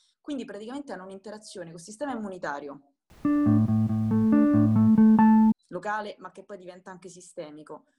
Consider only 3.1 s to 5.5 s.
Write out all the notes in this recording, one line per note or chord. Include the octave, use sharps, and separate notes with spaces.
D4
A2
A2
A2
A3
D4
A2
A3
A3
A3 A5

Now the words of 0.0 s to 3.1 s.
Quindi praticamente hanno un'interazione col sistema immunitario